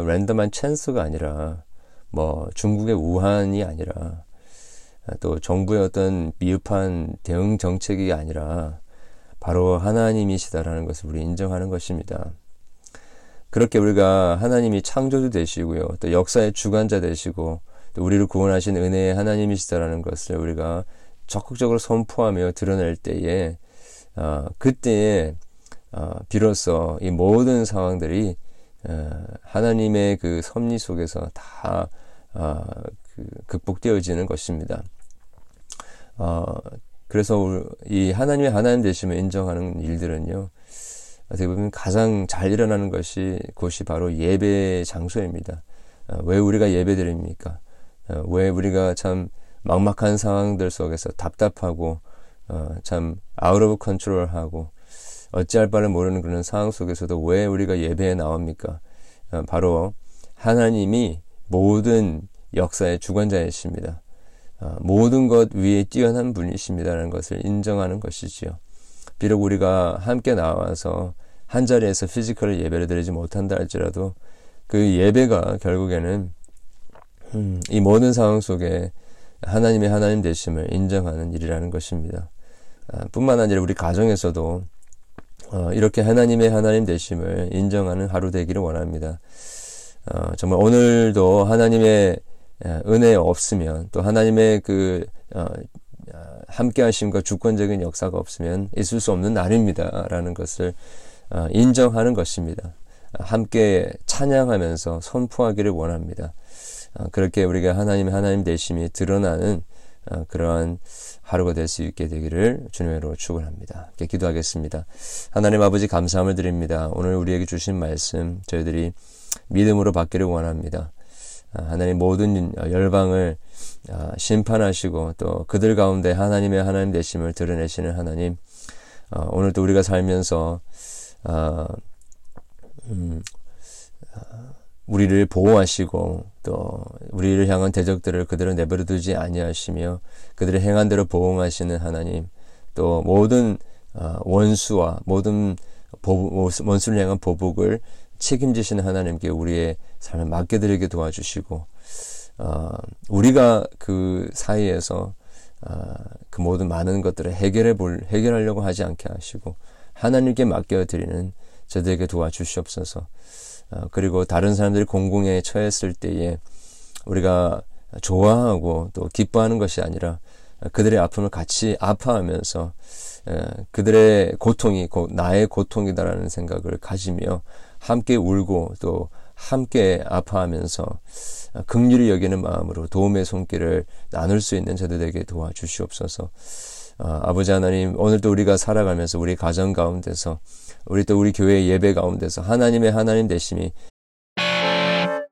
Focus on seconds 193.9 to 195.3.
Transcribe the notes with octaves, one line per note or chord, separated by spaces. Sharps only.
F3 D5 G#5 C#6 F#6
C#4 A4 C5